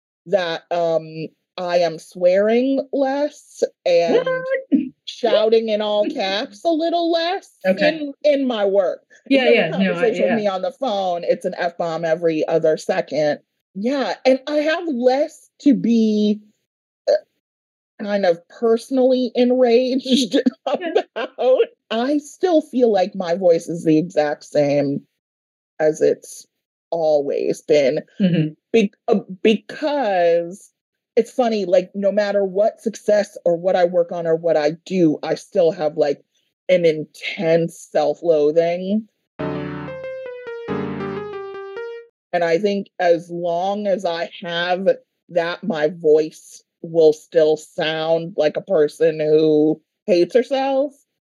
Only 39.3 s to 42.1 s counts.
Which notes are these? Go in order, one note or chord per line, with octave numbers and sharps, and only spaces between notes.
F2 D3 F#3 D#5
D5
C5
C5
B4
A#4
F#2 D3 G3 A#3 G#4
G4
G#4
G4
G4
A#4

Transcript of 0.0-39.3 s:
that um I am swearing less and shouting in all caps a little less Okay. in, in my work. yeah, you yeah, have a no, I, conversation yeah. with me on the phone, it's an F bomb every other second. Yeah, and I have less to be uh, kind of personally enraged about. I still feel like my voice is the exact same as it's always been Mhm. be- uh, because it's funny like no matter what success or what i work on or what i do i still have like an intense self-loathing